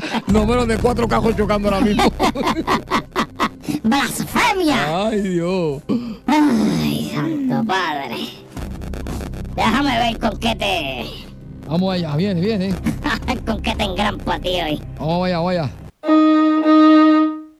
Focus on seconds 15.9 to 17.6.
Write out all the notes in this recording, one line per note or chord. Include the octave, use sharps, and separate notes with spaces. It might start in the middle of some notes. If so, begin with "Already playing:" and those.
D#4
D#4